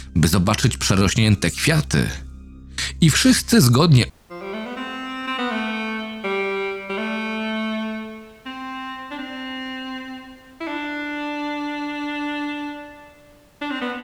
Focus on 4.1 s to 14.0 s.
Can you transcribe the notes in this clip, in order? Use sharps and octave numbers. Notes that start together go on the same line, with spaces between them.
F3
G3
A3
B3
C4
C4
B3
A3
G3
G3
A3
C4
D4
C4
E4
D4
D4
C4
B3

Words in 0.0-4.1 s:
by zobaczyć przerośnięte kwiaty. I wszyscy zgodnie